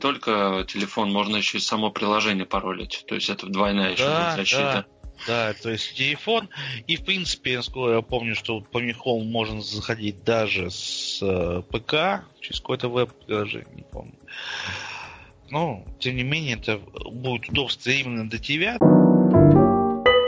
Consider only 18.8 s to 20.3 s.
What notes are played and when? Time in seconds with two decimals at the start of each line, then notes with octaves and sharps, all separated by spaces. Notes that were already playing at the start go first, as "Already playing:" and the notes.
18.81 D#3 E3 F#3 B3 D4 E4
19.33 D1 G1 G2 E4 F4 A#4
19.53 A#3 G4 C#5
20.06 B4 D#6 B6 F#7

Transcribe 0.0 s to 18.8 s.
только телефон, можно еще и само приложение паролить. То есть это двойная еще да, защита. Да, да, то есть телефон. И в принципе, насколько я помню, что по Home можно заходить даже с э, ПК, через какой-то веб-приложение, не помню. Но, тем не менее, это будет удобство именно для тебя,